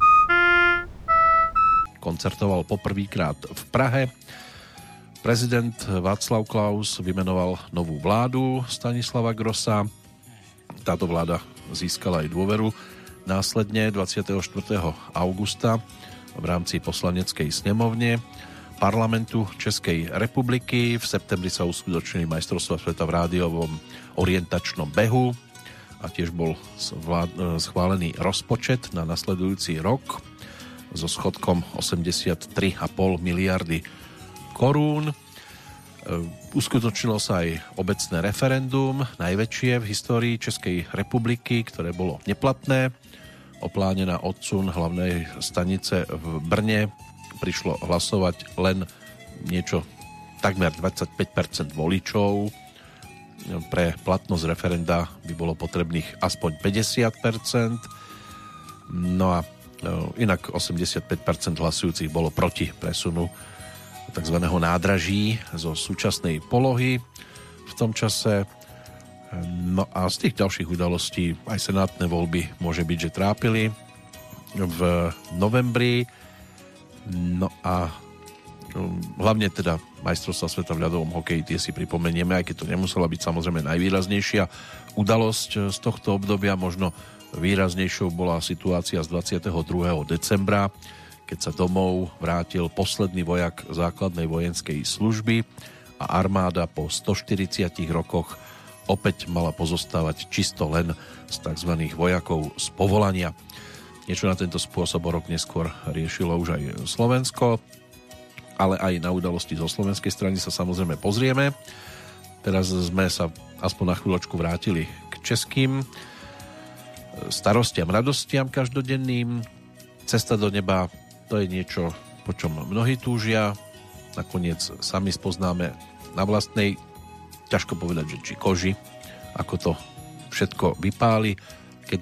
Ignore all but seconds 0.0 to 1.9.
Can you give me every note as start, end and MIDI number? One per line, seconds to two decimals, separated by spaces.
0.01 0.23 87
0.29 0.80 65
1.09 1.45 76
1.56 1.81 88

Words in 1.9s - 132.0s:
koncertoval poprvýkrát v Prahe. Prezident Václav Klaus vymenoval novú vládu Stanislava Grossa. Táto vláda získala aj dôveru následne 24. augusta v rámci poslaneckej snemovne parlamentu Českej republiky. V septembri sa uskutočnili majstrovstva sveta v rádiovom orientačnom behu a tiež bol schválený rozpočet na nasledujúci rok so schodkom 83,5 miliardy korún. E, uskutočnilo sa aj obecné referendum, najväčšie v histórii Českej republiky, ktoré bolo neplatné. Opláne na odsun hlavnej stanice v Brne prišlo hlasovať len niečo takmer 25% voličov. Pre platnosť referenda by bolo potrebných aspoň 50%. No a inak 85% hlasujúcich bolo proti presunu tzv. nádraží zo súčasnej polohy v tom čase. No a z tých ďalších udalostí aj senátne voľby môže byť, že trápili v novembri. No a um, hlavne teda majstrovstva sveta v ľadovom hokeji, tie si pripomenieme, aj keď to nemusela byť samozrejme najvýraznejšia udalosť z tohto obdobia, možno Výraznejšou bola situácia z 22. decembra, keď sa domov vrátil posledný vojak základnej vojenskej služby a armáda po 140 rokoch opäť mala pozostávať čisto len z tzv. vojakov z povolania. Niečo na tento spôsob o rok neskôr riešilo už aj Slovensko, ale aj na udalosti zo slovenskej strany sa samozrejme pozrieme. Teraz sme sa aspoň na chvíľočku vrátili k českým starostiam, radostiam každodenným. Cesta do neba to je niečo, po čom mnohí túžia. Nakoniec sami spoznáme na vlastnej, ťažko povedať, že či koži, ako to všetko vypáli, keď